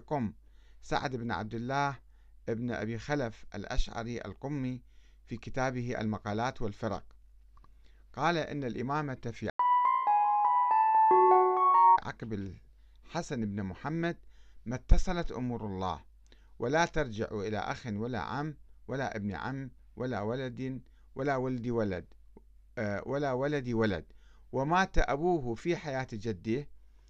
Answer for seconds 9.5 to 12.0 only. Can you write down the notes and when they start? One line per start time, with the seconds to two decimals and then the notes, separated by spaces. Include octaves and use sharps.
9.59 B5
9.85 C6
10.07 G#5
10.45 B5
10.71 A5
10.95 A5
11.11 F#4
11.31 F#5
11.57 C#6
11.74 A#5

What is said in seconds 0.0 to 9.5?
قم سعد بن عبد الله ابن أبي خلف الأشعري القمي في كتابه المقالات والفرق. قال إن الإمامة في